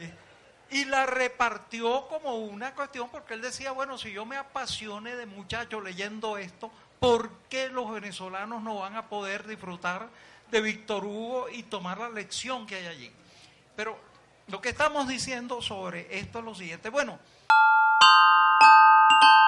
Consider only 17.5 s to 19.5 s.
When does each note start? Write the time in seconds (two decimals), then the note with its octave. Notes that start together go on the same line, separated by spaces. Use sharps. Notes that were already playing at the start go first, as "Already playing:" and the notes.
Already playing: A5 D6 F6
18.01 C6 D#6 G6 F7
18.61 A5 D#6 G6
19.10 F7
19.22 A5 C6 G6 G7